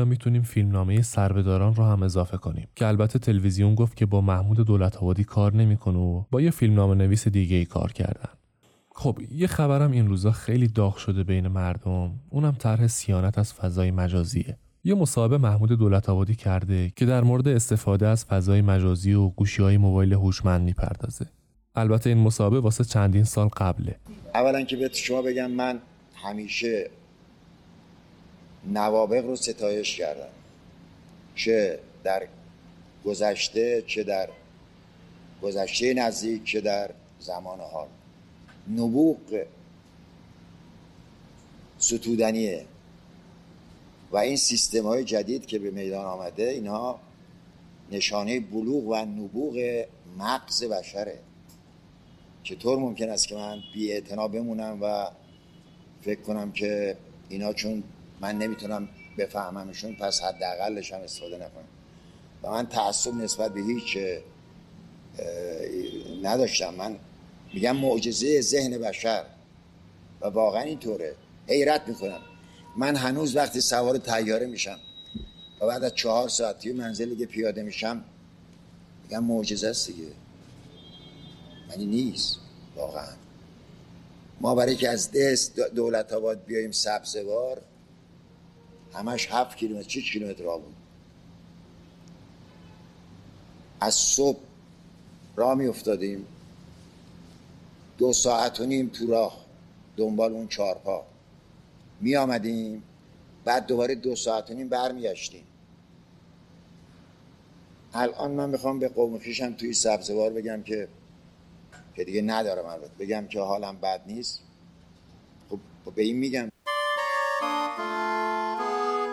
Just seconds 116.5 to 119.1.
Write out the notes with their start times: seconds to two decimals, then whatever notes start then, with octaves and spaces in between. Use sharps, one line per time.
116.67 D5 C6
116.97 C#5 D5 A#5
117.41 A#3 D4 C6 D#6
117.77 A3 F4
118.58 B3 G#4